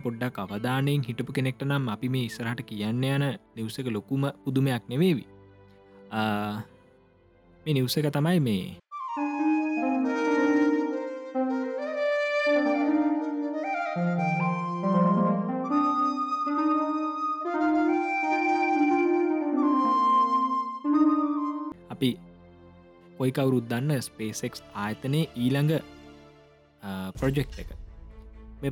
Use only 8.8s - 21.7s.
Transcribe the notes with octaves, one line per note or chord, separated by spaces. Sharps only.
D6
C6
A#5
D4 G#5
D#4
A#3
C4
D#4 A#4
D#4
D4
C4
C5
C4
A#4
C5
D5
D#5
D5
D4
C4
A#3 G5
D4 F5
D#5
D#4
F5
D#4
D4
A#4
D5
D#5
G5
F5
D#5
F3 F5
D#3 G5
F3 C6
G3
F3
G#3
A#3
A#3
C4
D6
D4 D#6
D4
D#4 D#6
D#5
F4 F5
D#4
F4 F5
F5
G5
D#4
F4
D#4
D4
F4
D#4
F4
D#4
D4
C4
D6
D4 C6
C4
A#3
A#3
D4
D#4 D#6
D#6
D6
C6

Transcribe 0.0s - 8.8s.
පොඩ්ඩක් අවධානයෙන් හිටපු කෙනෙක්ට නම් අපි මේ ඉස්සරහට කියන්න යන නිවසක ලොකුම පුදුමයක් නෙවේවි ආ, මේ නිවසක තමයි මේ